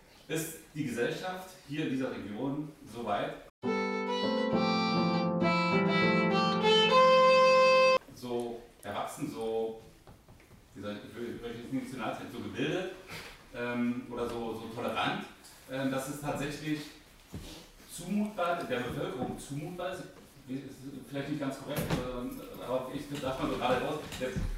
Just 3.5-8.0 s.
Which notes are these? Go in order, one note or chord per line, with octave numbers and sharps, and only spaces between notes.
G3 B3 A4
B4
A3 C4
F3 A3 G4
E3
F3
F3 E4
E3 G3
E4
F3 A3
G4
A4
C5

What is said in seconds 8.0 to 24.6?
so erwachsen, so, wie soll ich, nicht so gebildet ähm, oder so, so tolerant, äh, dass es tatsächlich zumutbar, der Bevölkerung zumutbar ist, vielleicht nicht ganz korrekt, äh, aber ich sage mal so gerade raus, der